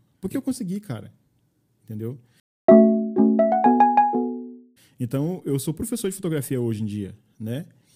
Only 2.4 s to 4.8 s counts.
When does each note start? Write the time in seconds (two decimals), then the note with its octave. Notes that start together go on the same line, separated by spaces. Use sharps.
2.68 A3 C#4 F#4 E5
3.16 A3 C#4 F#4
3.39 E5
3.52 F#5
3.64 B3 F#4 A4 G#5
3.80 G#5
3.97 G#5
4.13 B3 F#4 A4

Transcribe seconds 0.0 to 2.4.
Porque eu consegui, cara, entendeu?